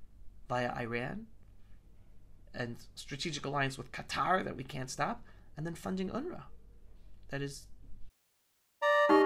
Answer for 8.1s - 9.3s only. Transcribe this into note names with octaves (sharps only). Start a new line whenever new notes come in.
D5 A#5
D#4 G4 D#5 F6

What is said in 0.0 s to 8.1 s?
via Iran and strategic alliance with Qatar that we can't stop, and then funding UNRWA that is